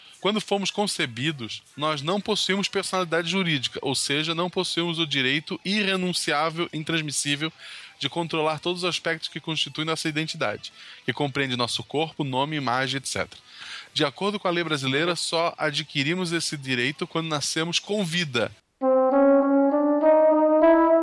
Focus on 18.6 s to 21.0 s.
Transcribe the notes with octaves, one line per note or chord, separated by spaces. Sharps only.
C4
C#4
C#4
D4
D#4
D#4
E4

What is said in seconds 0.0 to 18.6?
Quando fomos concebidos, nós não possuímos personalidade jurídica, ou seja, não possuímos o direito irrenunciável, intransmissível de controlar todos os aspectos que constituem nossa identidade, que compreende nosso corpo, nome, imagem, etc. De acordo com a lei brasileira, só adquirimos esse direito quando nascemos com vida.